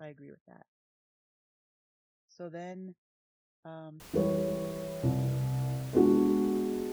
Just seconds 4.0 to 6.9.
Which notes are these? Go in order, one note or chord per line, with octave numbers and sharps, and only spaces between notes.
E3 G3 B4 C#5
C2
G#3 B3 D4 F#4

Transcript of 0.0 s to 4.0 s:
I agree with that. So then, um,